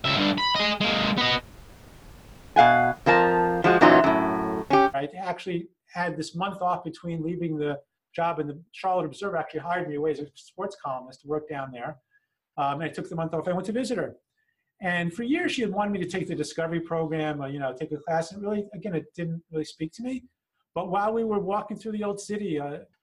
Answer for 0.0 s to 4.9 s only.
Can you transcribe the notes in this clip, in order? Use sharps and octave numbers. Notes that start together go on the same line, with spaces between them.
C#2 E5
G2 D3
B5
G#4 D#5
G#3 A#3
B3 D#5
B2 F5 F#5 G#5
F2 F3 A#4 A5
F3 G#3 F#4
F#2 A#2 E3 F#3 D#4 F4
F#2 A2
C#4 G4